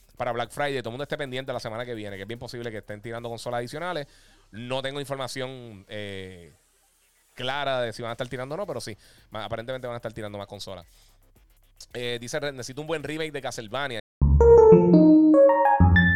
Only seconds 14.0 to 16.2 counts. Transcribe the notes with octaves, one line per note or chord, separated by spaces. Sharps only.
C#2
A#4
A4
F3
D#4
C#5
A#5
G#5
F2
A6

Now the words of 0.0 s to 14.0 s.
para Black Friday. Todo el mundo esté pendiente la semana que viene, que es bien posible que estén tirando consolas adicionales. No tengo información eh, clara de si van a estar tirando o no, pero sí, aparentemente van a estar tirando más consolas. Eh, dice, necesito un buen remake de Castlevania.